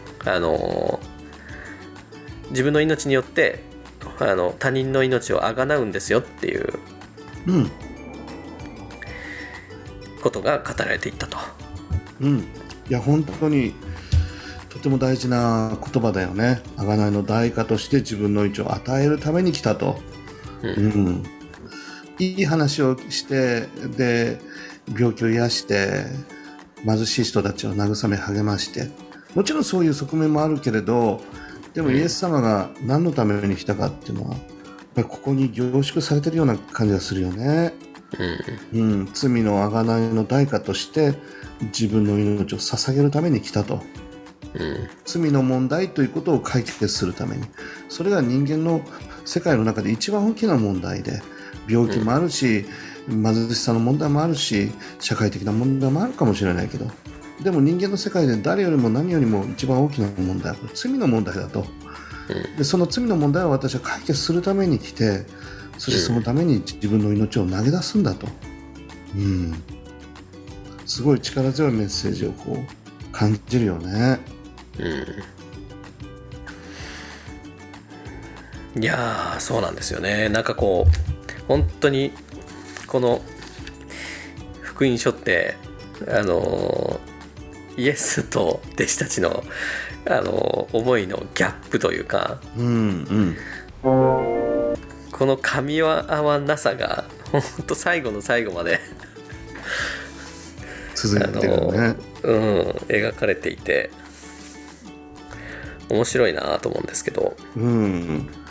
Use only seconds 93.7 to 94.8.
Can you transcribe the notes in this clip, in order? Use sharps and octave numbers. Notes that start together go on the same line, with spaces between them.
C3 C4 C5
A#3 A#4
F4 F5
D4 D5
D4 D5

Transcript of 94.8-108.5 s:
この噛み合わなさが本当最後の最後まで続いてるよねうん描かれていて面白いなと思うんですけど。うん。